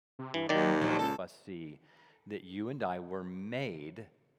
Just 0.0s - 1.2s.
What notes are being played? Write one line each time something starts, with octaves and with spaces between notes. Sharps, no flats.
C3
G2 E3
D#2 D#3 F#3 D5
G2 A#2 F3 F#3
C#2 A4